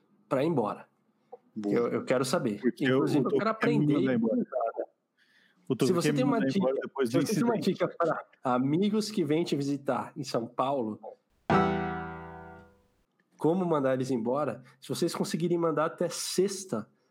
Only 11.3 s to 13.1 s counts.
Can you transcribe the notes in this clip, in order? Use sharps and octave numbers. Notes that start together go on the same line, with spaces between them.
E2 G3 G4 F#5 E6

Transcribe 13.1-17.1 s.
como mandar eles embora, se vocês conseguirem mandar até sexta